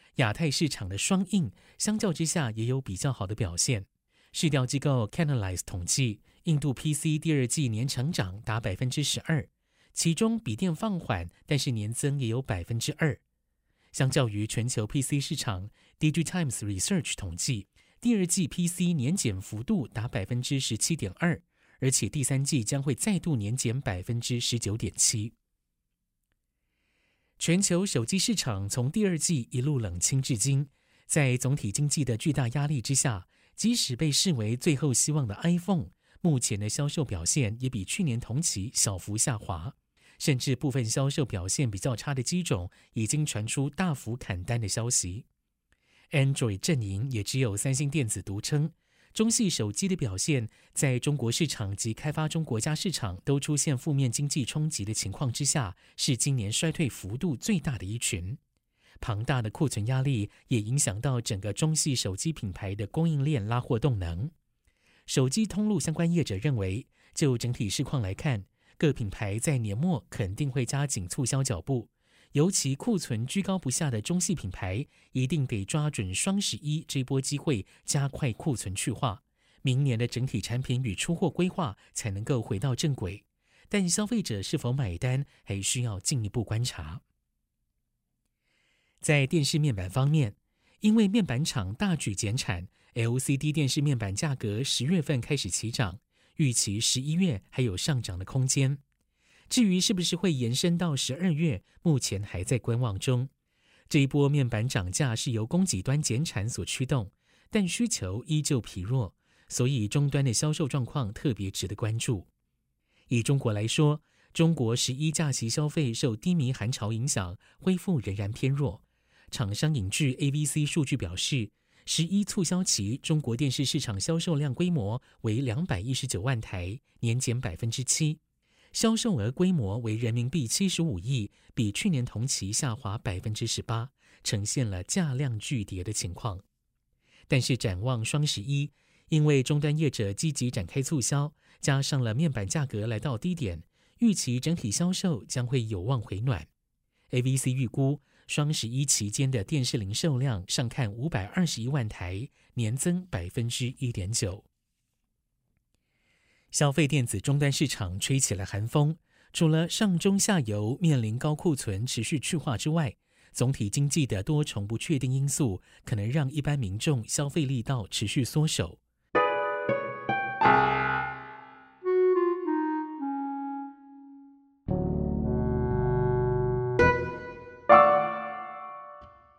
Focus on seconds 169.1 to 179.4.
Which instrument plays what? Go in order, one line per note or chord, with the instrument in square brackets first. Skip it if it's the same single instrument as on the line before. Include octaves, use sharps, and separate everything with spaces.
[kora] G#4 B4 D5
C#5
G5
[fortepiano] C2 G#4 A5
[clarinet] F#4
F4
D#4
C#4
[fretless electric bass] D1 A1 F#3
[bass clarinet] B2
[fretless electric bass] G1
[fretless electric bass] E1 F3 [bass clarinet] F2 [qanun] B4
[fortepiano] D5 F5 F#5 C#6 D6 E6